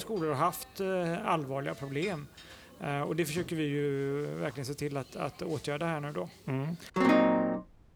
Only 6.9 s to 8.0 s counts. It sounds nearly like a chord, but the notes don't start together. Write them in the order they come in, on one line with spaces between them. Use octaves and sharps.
F#3 C4 A#2 D#4